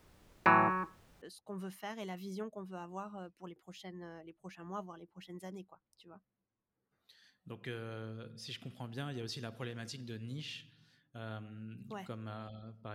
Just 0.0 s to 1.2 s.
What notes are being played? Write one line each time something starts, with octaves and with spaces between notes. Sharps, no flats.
A2 E3 F#3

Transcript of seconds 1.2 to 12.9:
ce qu'on veut faire et la vision qu'on veut avoir pour les prochaines les prochains mois voire les prochaines années quoi tu vois? Donc, si je comprends bien, il y a aussi la problématique de niche euh, comme euh, par